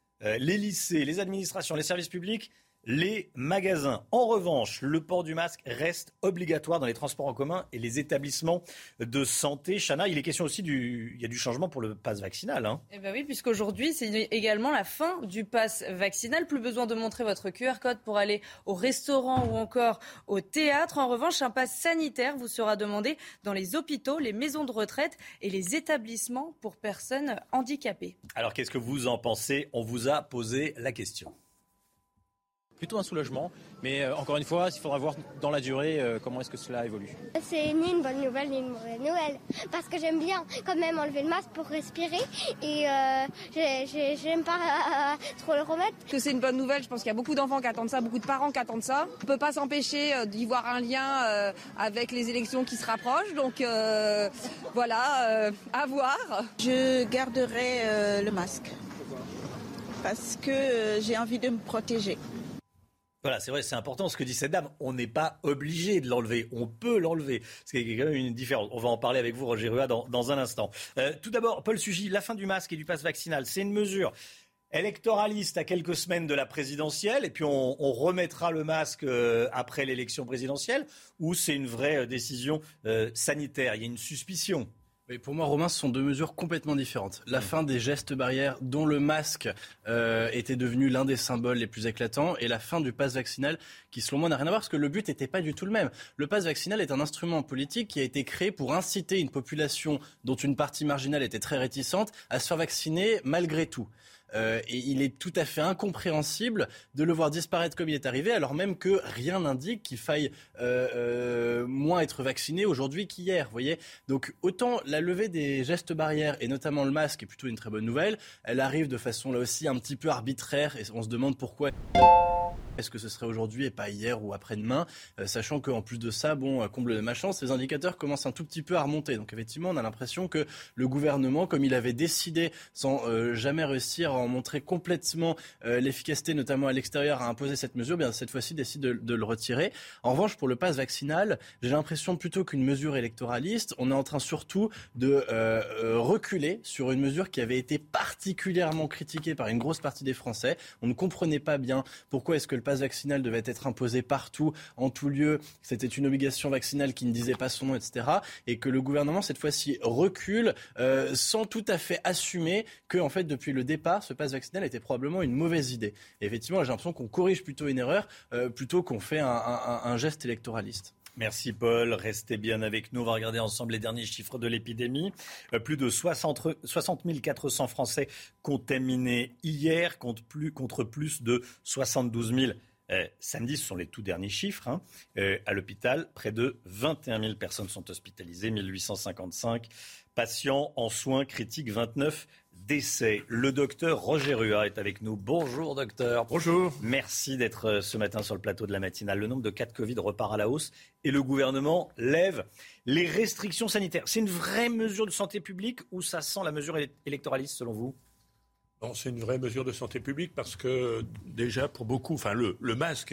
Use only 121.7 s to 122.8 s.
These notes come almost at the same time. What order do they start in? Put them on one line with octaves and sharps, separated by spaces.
F5 C5 A5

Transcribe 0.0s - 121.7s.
euh, les lycées, les administrations, les services publics les magasins. En revanche, le port du masque reste obligatoire dans les transports en commun et les établissements de santé. Chana, il est question aussi du, il y a du changement pour le pass vaccinal. Hein. Eh ben oui, puisqu'aujourd'hui, c'est également la fin du pass vaccinal. Plus besoin de montrer votre QR code pour aller au restaurant ou encore au théâtre. En revanche, un pass sanitaire vous sera demandé dans les hôpitaux, les maisons de retraite et les établissements pour personnes handicapées. Alors, qu'est-ce que vous en pensez? On vous a posé la question plutôt un soulagement. Mais euh, encore une fois, il faudra voir dans la durée euh, comment est-ce que cela évolue. C'est ni une bonne nouvelle ni une mauvaise nouvelle. Parce que j'aime bien quand même enlever le masque pour respirer. Et euh, j'aime pas trop le remettre. Que c'est une bonne nouvelle, je pense qu'il y a beaucoup d'enfants qui attendent ça, beaucoup de parents qui attendent ça. On peut pas s'empêcher d'y voir un lien avec les élections qui se rapprochent. Donc voilà, à voir. Je garderai le masque. Parce que j'ai envie de me protéger. Voilà, c'est vrai, c'est important ce que dit cette dame. On n'est pas obligé de l'enlever. On peut l'enlever. C'est quand même une différence. On va en parler avec vous, Roger Rua, dans, un instant. Euh, tout d'abord, Paul Sugy, la fin du masque et du passe vaccinal, c'est une mesure électoraliste à quelques semaines de la présidentielle, et puis on, remettra le masque euh, après l'élection présidentielle, ou c'est une vraie euh, décision sanitaire? Il y a une suspicion. Mais pour moi, Romain, ce sont deux mesures complètement différentes. La fin des gestes barrières, dont le masque euh, était devenu l'un des symboles les plus éclatants, et la fin du pass vaccinal, qui selon moi n'a rien à voir, parce que le but n'était pas du tout le même. Le pass vaccinal est un instrument politique qui a été créé pour inciter une population dont une partie marginale était très réticente à se faire vacciner malgré tout. Euh, et il est tout à fait incompréhensible de le voir disparaître comme il est arrivé, alors même que rien n'indique qu'il faille euh, euh, moins être vacciné aujourd'hui qu'hier. Voyez, donc autant la levée des gestes barrières et notamment le masque est plutôt une très bonne nouvelle. Elle arrive de façon là aussi un petit peu arbitraire et on se demande pourquoi